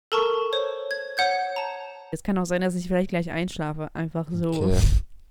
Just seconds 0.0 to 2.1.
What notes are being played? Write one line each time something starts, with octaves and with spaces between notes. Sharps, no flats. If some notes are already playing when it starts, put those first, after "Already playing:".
A4 A#4 A5 A#5 C#6
C5 C#5
G#6
C#5 F#5 G6 G#6
A5 A#5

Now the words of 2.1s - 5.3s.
Es kann auch sein, dass ich vielleicht gleich einschlafe, einfach so. Okay.